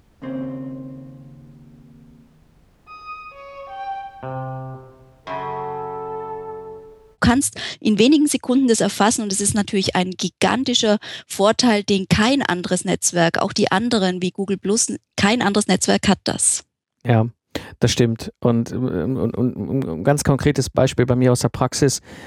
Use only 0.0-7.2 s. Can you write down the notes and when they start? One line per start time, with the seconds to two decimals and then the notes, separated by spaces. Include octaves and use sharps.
0.22 D#2 C#3 C4
2.88 D#6
3.33 C#5
3.70 G5
4.23 C3
5.27 F#2 C#3 A4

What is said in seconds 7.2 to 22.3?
kannst in wenigen Sekunden das erfassen und es ist natürlich ein gigantischer Vorteil, den kein anderes Netzwerk, auch die anderen wie Google Plus, kein anderes Netzwerk hat das. Ja, das stimmt. Und, und, und, und ein ganz konkretes Beispiel bei mir aus der Praxis.